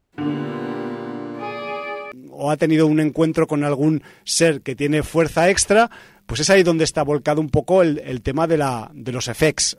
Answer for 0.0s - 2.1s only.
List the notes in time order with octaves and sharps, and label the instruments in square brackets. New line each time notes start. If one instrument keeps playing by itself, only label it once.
[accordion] A#2 A#3 [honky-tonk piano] D3 [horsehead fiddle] B3 G4
[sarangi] G#4 [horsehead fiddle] D5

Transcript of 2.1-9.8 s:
o, ha tenido un encuentro con algún ser que tiene fuerza extra, pues es ahí donde está volcado un poco el, tema de, la, de los effects.